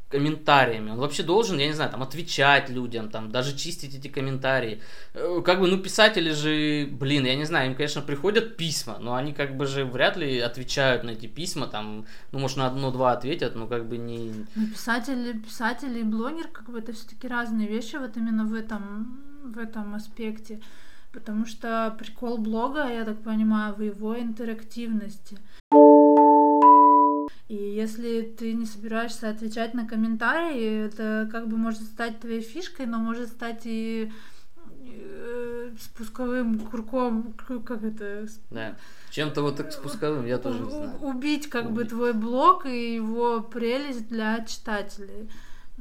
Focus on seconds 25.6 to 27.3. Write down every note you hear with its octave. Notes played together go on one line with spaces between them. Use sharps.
D4 A4 D5 A5
A5
B5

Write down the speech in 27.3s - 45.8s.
И если ты не собираешься отвечать на комментарии, это как бы может стать твоей фишкой, но может стать и э, спусковым курком, как это, Да. Чем-то вот так спусковым, я тоже знаю. убить как бы Убить. твой блог и его прелесть для читателей.